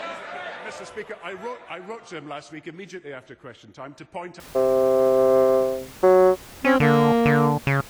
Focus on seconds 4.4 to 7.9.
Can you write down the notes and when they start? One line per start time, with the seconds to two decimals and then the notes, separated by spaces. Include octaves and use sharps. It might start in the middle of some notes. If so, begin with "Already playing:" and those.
4.55 C3
6.03 F#3
6.65 C4 C#4
6.80 D3 A#3
7.26 D3
7.67 C#3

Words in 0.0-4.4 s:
Mr. Speaker, I wrote, I wrote to him last week immediately after question time to point